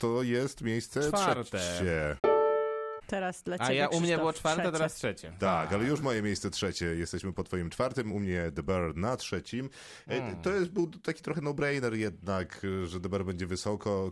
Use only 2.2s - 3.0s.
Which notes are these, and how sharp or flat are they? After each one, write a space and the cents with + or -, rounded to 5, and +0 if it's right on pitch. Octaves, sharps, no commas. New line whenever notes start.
A4 +0 D5 +0